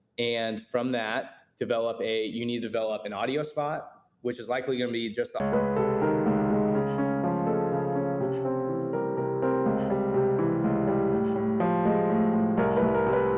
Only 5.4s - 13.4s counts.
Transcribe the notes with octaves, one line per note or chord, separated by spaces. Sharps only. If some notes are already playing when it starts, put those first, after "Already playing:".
Already playing: C#2 C#5
G#3 B4
C3 A4
D#3 A#4
C#2
G#3
C#3
C#4
F3
G#3 A4
C#3
C#4
C3
C4
E3
G3 A#4
C3 A#4
C4 A#4
C#2
G3
C3
E3
C#2
G3
A2
A2
F3
G#3
A2
A2
C2 A#4
B4
C2
A#4
C3
B4